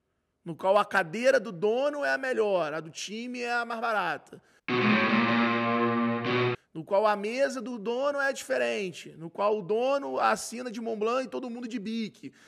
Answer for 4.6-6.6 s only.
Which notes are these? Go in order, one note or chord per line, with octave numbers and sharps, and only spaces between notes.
B2
G#2
A2
A#2
A#2
B2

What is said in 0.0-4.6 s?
no qual a cadeira do dono é a melhor, a do time é a mais barata,